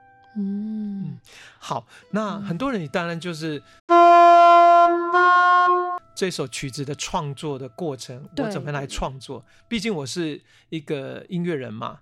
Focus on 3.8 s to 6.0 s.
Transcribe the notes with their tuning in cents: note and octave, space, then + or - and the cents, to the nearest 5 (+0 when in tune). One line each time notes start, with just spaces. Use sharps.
F4 -25
F4 +40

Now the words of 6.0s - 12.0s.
这首曲子的创作的过程，我怎么来创作？毕竟我是一个音乐人嘛。